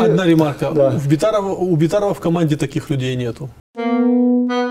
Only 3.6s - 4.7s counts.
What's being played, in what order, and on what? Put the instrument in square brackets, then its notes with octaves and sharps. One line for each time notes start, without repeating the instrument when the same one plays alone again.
[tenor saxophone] A#3 [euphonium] B3
[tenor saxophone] B3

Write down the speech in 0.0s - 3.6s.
Одна ремарка. Да. В Битарова, у Битарова в команде таких людей нету.